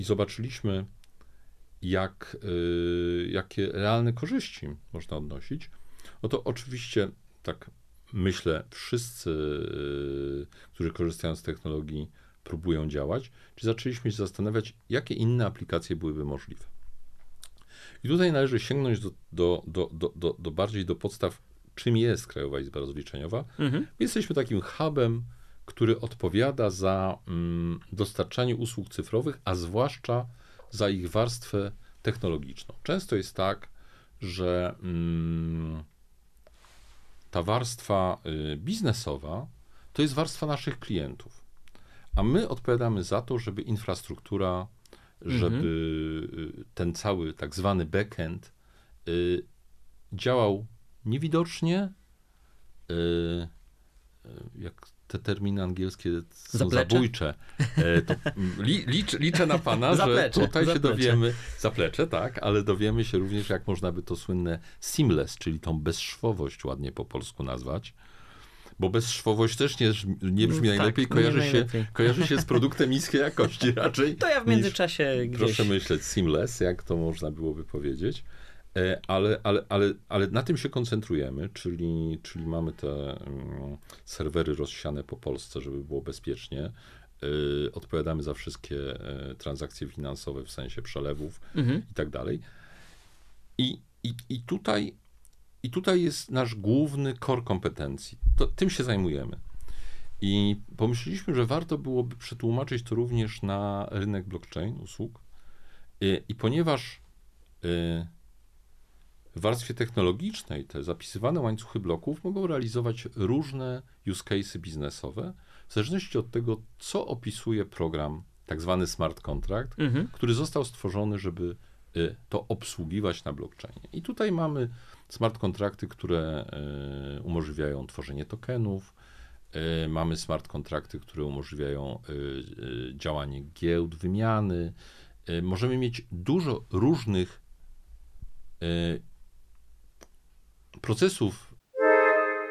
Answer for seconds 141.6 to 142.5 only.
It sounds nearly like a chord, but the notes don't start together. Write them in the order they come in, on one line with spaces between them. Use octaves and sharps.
C5 A4 D#4 G#4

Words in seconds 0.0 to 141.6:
zobaczyliśmy, jak, y, jakie realne korzyści można odnosić, no to oczywiście, tak myślę, wszyscy, y, którzy korzystają z technologii, próbują działać, czy zaczęliśmy się zastanawiać, jakie inne aplikacje byłyby możliwe. I tutaj należy sięgnąć do, do, do, do, do bardziej do podstaw, czym jest Krajowa Izba Rozliczeniowa. Mhm. Jesteśmy takim hubem, który odpowiada za mm, dostarczanie usług cyfrowych, a zwłaszcza za ich warstwę technologiczną. Często jest tak, że mm, ta warstwa y, biznesowa to jest warstwa naszych klientów, a my odpowiadamy za to, żeby infrastruktura, żeby mhm. ten cały tak zwany backend y, działał niewidocznie, y, jak te terminy angielskie są zaplecze? zabójcze. E, to li, licz, liczę na pana, zaplecze, że tutaj zaplecze. się dowiemy, zaplecze, tak, ale dowiemy się również, jak można by to słynne seamless, czyli tą bezszwowość ładnie po polsku nazwać. Bo bezszwowość też nie, nie brzmi tak, najlepiej, kojarzy, się, kojarzy się z produktem niskiej jakości raczej. To ja w międzyczasie niż, gdzieś... Proszę myśleć, seamless, jak to można byłoby powiedzieć. E, ale, ale, ale, ale na tym się koncentrujemy, czyli, czyli mamy te um, serwery rozsiane po Polsce, żeby było bezpiecznie. Y, odpowiadamy za wszystkie y, transakcje finansowe w sensie przelewów mhm. i tak dalej. I, i, i, tutaj, I tutaj jest nasz główny core kompetencji. To, tym się zajmujemy. I pomyśleliśmy, że warto byłoby przetłumaczyć to również na rynek blockchain usług. I, i ponieważ y, w warstwie technologicznej te zapisywane łańcuchy bloków mogą realizować różne use cases biznesowe, w zależności od tego, co opisuje program, tak zwany smart contract, mhm. który został stworzony, żeby y, to obsługiwać na blockchainie. I tutaj mamy smart kontrakty, które y, umożliwiają tworzenie tokenów, y, mamy smart kontrakty, które umożliwiają działanie giełd, wymiany. Możemy mieć dużo różnych procesów